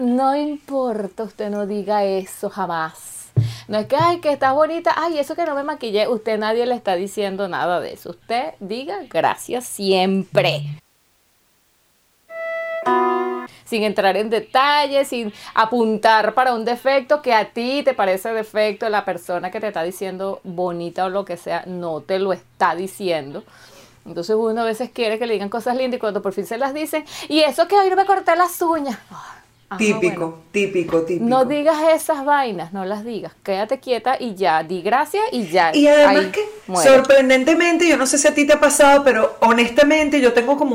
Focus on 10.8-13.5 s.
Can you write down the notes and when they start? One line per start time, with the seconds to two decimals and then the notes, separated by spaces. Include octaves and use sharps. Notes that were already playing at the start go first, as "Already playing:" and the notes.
12.32 E5
12.86 B3 F4 F#4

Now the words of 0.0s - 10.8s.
No importa, usted no diga eso jamás. No es que, ay, que estás bonita, ay, eso que no me maquillé. Usted nadie le está diciendo nada de eso. Usted diga gracias siempre.